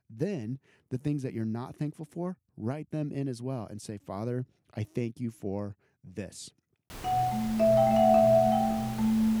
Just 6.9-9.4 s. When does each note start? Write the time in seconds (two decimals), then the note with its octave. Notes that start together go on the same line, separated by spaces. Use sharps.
7.04 B2 F#5
7.31 A3
7.59 B2 E5
7.77 G5
7.87 A3 E5
7.96 F#5
8.14 B2 E5
8.33 F#5
8.43 A3
8.52 G5
8.71 B2
8.98 A3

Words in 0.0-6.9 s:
Then the things that you're not thankful for, write them in as well and say, Father, I thank you for this.